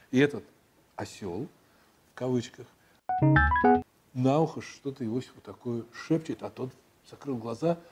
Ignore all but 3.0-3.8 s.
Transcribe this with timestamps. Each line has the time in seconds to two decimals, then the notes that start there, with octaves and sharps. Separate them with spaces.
3.09 F#5
3.22 C#3 D#4
3.36 D2 G#5 E6 G6 A6
3.51 B5 G#6
3.64 B3 G#4 F#5 G#5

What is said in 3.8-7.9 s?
на ухо что-то Иосифу такое шепчет, а тот закрыл глаза,